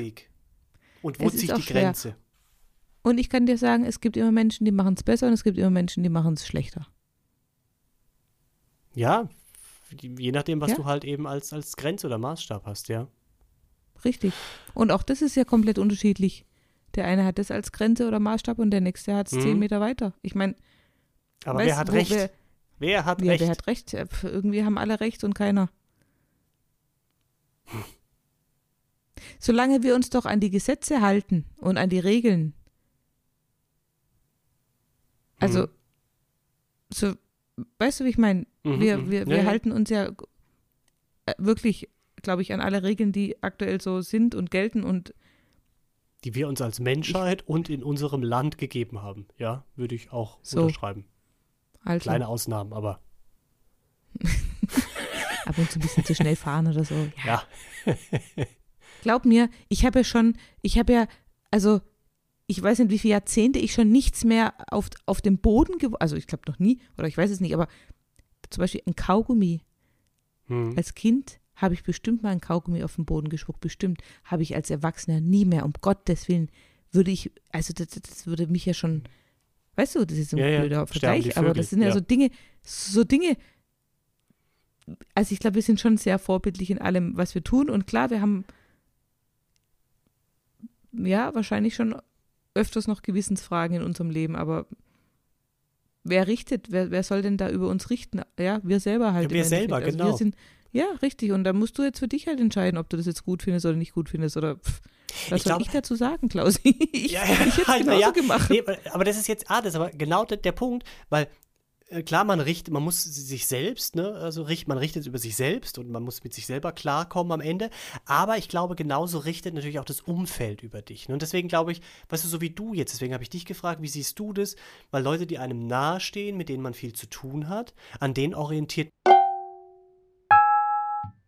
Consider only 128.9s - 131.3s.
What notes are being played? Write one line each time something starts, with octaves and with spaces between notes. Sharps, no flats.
F#4 F5 G5
G#5 E6